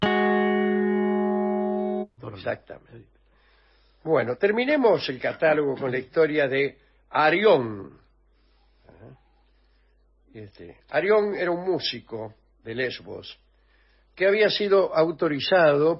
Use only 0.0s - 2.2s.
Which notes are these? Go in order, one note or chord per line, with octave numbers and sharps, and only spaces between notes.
G#3 F#4